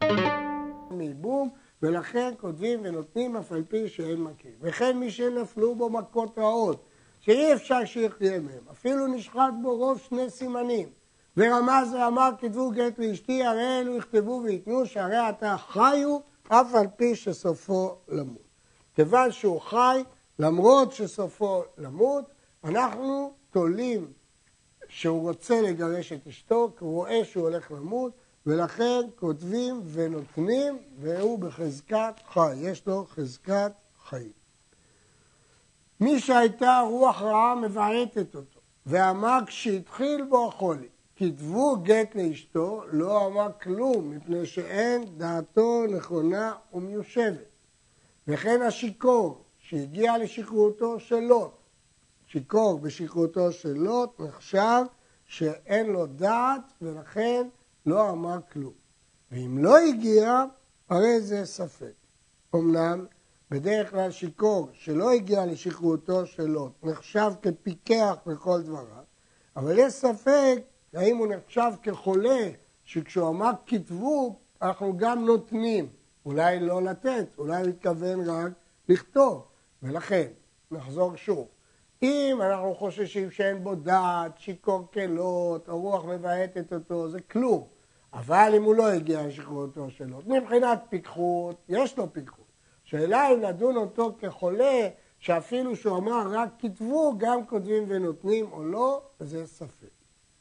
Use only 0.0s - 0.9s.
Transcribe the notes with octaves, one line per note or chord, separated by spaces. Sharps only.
D#4
G#3
F#3
D4